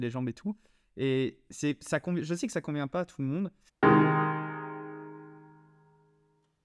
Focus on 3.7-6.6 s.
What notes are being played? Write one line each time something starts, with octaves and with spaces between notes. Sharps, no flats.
C3 D#3 G#3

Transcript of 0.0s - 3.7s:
les jambes et tout. Et ça je sais que ça convient pas à tout le monde,